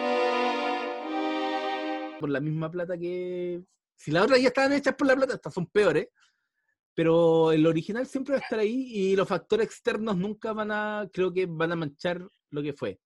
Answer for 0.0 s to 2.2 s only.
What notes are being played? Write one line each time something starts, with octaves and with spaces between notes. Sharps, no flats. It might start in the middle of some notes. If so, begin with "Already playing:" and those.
Already playing: B3 D4 F4 A#4
C4 D#4 G4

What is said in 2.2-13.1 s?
por la misma plata que... Si las otras ya estaban hechas por la plata, estas son peores pero el original siempre va a estar ahí y los factores externos nunca van a, creo que van a manchar lo que fue.